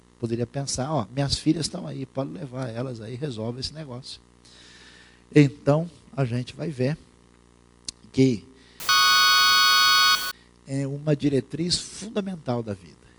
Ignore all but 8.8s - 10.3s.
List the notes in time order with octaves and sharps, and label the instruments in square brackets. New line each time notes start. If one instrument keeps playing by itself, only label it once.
[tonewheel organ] C#6 D#6 F#6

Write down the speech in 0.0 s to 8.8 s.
poderia pensar, ó, minhas filhas estão aí, pode levar elas aí, resolve esse negócio. Então, a gente vai ver que